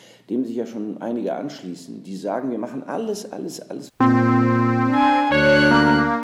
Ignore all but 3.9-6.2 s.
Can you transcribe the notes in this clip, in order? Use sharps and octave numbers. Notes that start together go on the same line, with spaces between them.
A#2 C4
D4 G#5
D2 D4 C#5 F#6
A#3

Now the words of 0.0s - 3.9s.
dem sich ja schon einige anschließen, die sagen, wir machen alles, alles, alles,